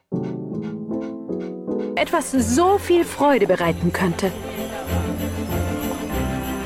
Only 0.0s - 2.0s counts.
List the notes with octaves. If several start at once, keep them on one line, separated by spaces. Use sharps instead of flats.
C3 D#3 F#3 A3
A2 E3 G#3
A3 C4 E4 A4 C5
F#3 B3 E4 G#4
G#3 B3 D#4 F#4 A4